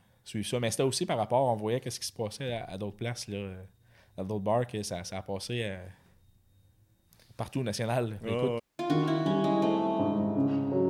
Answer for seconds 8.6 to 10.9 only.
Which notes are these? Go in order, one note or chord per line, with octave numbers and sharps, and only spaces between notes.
F4
D#3 F#4
E4
G3 C#4
G#3
A3 C4
G#2
C#3
F#3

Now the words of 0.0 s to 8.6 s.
suivre ça. Mais c'était aussi par rapport, on voyait qu'est-ce qui se passait à, à d'autres places, là, à d'autres bars, que ça, ça a passé partout au national. écoute, ouais.